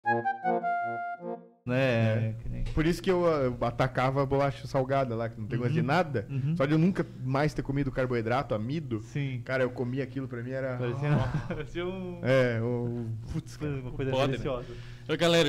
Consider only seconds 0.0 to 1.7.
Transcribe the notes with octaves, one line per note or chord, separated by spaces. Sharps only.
A#2 G#5
G5
F3 A#3 F#5
F5
A#2
F3 A#3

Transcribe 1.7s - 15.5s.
né? É. Que nem- Por isso que eu, eu atacava a bolacha salgada lá, que não tem gosto de Uhum. nada. Uhum. Só de eu nunca mais ter comido carboidrato, amido. Sim. Cara, eu comia aquilo pra mim era. Parecia, parecia um, É, o. Putz, cara. uma coisa Pode, né? deliciosa. Então, galera,